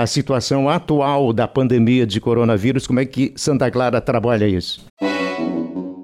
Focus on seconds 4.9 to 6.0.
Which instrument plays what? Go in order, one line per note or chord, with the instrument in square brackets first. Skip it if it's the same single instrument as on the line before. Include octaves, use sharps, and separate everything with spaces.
[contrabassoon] G2 [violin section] C#4 F#4 B4 E5
[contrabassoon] F#2
E2
F#2
E2
F#2